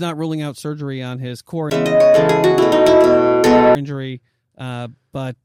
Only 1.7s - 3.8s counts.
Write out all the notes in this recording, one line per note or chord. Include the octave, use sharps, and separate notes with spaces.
C#3 E3 G#3 B3 E5
D#5
C#5
C#3 E3 G#3 B3 A4
G#4
F#4
B2 A3 E4
D#4
E4
B2 A3
B2 G#3 B3 A4